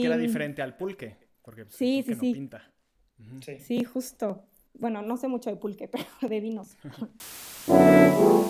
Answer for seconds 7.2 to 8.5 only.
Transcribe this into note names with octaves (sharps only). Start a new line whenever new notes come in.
F#2 D3 B3 C#4 D4 E4
E2 G3 A3 F4 G#4